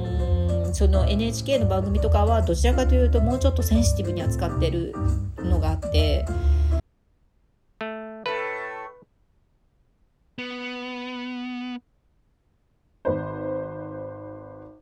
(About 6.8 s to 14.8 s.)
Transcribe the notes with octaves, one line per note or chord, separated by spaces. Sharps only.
A3
A2 A3 B4
B3
G#1 B4 C5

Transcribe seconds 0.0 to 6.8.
その NHK の番組とかはどちらかというともうちょっとセンシティブに扱ってる のがあって